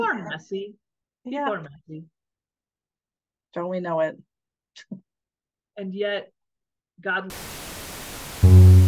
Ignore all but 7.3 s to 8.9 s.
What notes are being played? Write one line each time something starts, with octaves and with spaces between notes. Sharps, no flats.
F#2